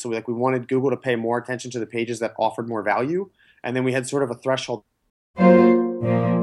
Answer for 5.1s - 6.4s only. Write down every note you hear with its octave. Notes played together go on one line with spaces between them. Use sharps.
F#3 A#3 F4 C5
A#2 F3 A#3